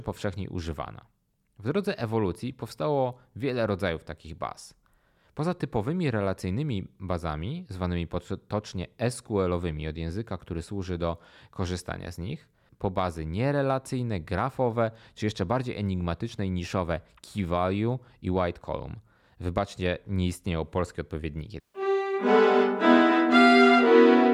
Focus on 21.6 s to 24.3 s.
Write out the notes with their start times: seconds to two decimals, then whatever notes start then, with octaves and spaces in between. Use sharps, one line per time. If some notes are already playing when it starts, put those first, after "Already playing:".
21.76 G4
22.23 G3 G#3 B3 A4 F#5
22.79 G#3 B3 D#4 E4
23.27 B3 G4 F5
23.83 B3 C#4 E4 F#4 A#4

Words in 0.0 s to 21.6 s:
powszechniej używana. W drodze ewolucji powstało wiele rodzajów takich baz. Poza typowymi relacyjnymi bazami, zwanymi potocznie SQL-owymi od języka, który służy do korzystania z nich, po bazy nierelacyjne, grafowe, czy jeszcze bardziej enigmatyczne i niszowe key value i white column. Wybaczcie, nie istnieją polskie odpowiedniki